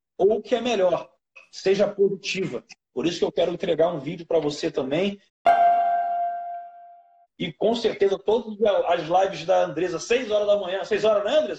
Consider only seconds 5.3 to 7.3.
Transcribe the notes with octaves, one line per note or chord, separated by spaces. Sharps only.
F5 G5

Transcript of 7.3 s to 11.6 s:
E com certeza todas as lives da Andresa, 6 horas da manhã. 6 horas, né, Andresa?